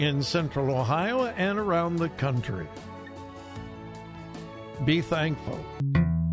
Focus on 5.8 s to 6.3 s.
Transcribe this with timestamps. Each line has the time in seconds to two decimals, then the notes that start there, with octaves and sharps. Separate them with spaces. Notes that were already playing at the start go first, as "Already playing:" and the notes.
Already playing: C#3
5.94 E2 F3